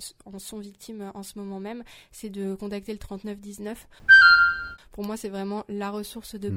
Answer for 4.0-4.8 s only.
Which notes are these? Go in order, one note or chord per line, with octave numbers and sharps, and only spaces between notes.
G6
F6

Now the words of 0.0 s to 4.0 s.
en sont victimes en ce moment même, c'est de contacter le 3919.